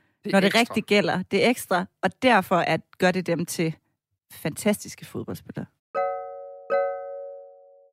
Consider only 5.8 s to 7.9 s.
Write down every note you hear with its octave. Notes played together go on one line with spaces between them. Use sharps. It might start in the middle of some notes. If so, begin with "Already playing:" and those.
A#4 C#5 F#5
A#4 C#5 F#5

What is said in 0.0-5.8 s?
Det når det ekstra. rigtig gælder, det ekstra, og derfor at gør det dem til fantastiske fodboldspillere.